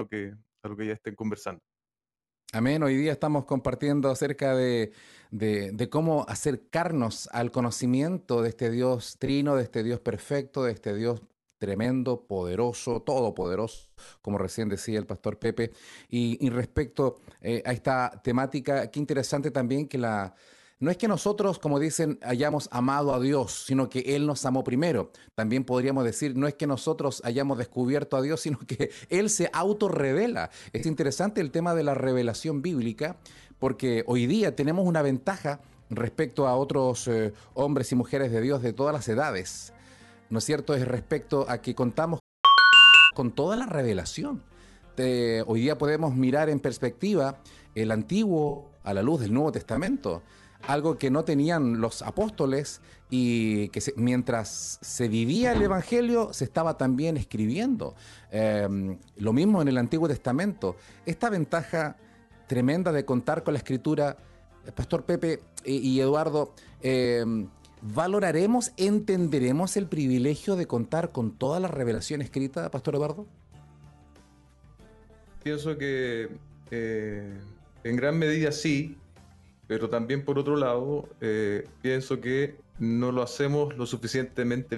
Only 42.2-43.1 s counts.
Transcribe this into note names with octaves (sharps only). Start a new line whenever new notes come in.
C#6
F#6
F7
E7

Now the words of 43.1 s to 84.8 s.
con toda la revelación. hoy día podemos mirar en perspectiva el antiguo a la luz del Nuevo Testamento algo que no tenían los apóstoles y que mientras se vivía el Evangelio se estaba también escribiendo. Em, lo mismo en el Antiguo Testamento. Esta ventaja tremenda de contar con la escritura, eh, Pastor Pepe y, Eduardo, em, ¿valoraremos, entenderemos el privilegio de contar con toda la revelación escrita, Pastor Eduardo? Pienso que eh, en gran medida sí, pero también por otro lado eh, pienso que no lo hacemos lo suficientemente